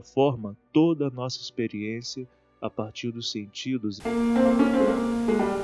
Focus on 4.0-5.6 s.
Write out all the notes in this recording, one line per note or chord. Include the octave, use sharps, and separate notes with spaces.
A#3
C4
A#3
C#4
C4
G#3
A#3
G#3
G3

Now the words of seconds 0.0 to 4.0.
forma, toda a nossa experiência, a partir dos sentidos,